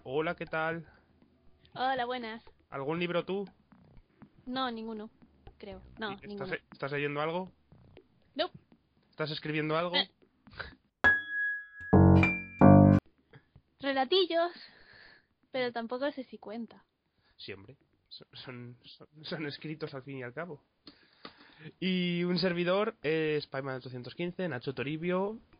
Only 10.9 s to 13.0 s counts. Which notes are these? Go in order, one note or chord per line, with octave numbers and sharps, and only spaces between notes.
G#6
F#1
D7
G1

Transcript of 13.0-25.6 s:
Relatillos. Pero tampoco sé si cuenta. Siempre. Son, son, son- son escritos al fin y al cabo. Y un servidor es Paiman 815, Nacho Toribio,